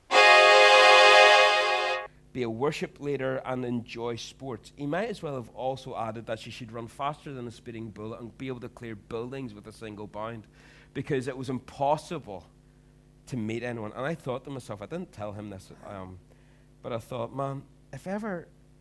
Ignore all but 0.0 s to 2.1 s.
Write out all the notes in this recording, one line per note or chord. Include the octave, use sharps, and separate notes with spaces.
F#4 G#4 C5 D#5 F5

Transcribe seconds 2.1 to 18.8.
be a worship leader, and enjoy sports. He might as well have also added that she should run faster than a speeding bullet and be able to clear buildings with a single bound because it was impossible to meet anyone. And I thought to myself, I didn't tell him this, um, but I thought, man, if ever